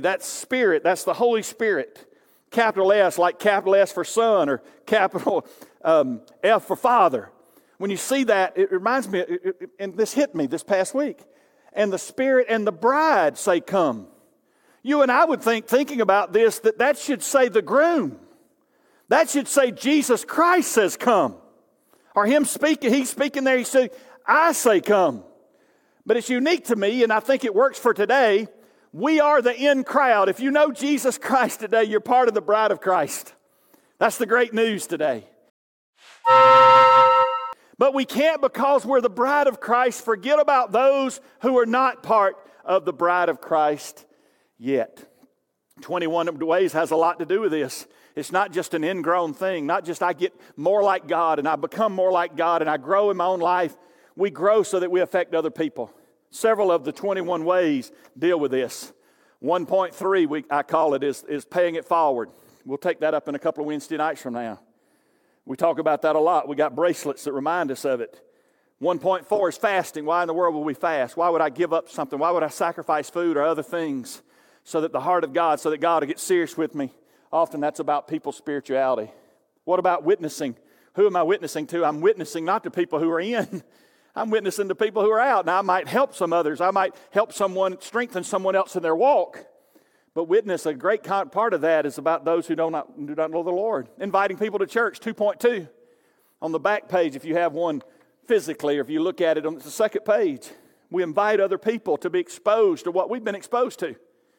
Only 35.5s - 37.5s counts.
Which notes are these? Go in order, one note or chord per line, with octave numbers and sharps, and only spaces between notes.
C5 A#5 E6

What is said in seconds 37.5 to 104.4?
But we can't, because we're the bride of Christ, forget about those who are not part of the bride of Christ yet. 21 ways has a lot to do with this. It's not just an ingrown thing, not just I get more like God and I become more like God and I grow in my own life. We grow so that we affect other people. Several of the 21 ways deal with this. 1.3, we, I call it, is, is paying it forward. We'll take that up in a couple of Wednesday nights from now. We talk about that a lot. We got bracelets that remind us of it. 1.4 is fasting. Why in the world would we fast? Why would I give up something? Why would I sacrifice food or other things so that the heart of God, so that God will get serious with me? Often that's about people's spirituality. What about witnessing? Who am I witnessing to? I'm witnessing not to people who are in. I'm witnessing to people who are out. Now, I might help some others. I might help someone, strengthen someone else in their walk. But witness, a great part of that is about those who do not, do not know the Lord. Inviting people to church, 2.2. On the back page, if you have one physically, or if you look at it on the second page, we invite other people to be exposed to what we've been exposed to.